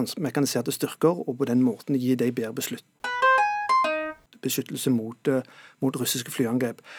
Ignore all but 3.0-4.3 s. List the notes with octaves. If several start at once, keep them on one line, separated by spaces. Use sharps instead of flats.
B4
C5
G#5
C6
D#4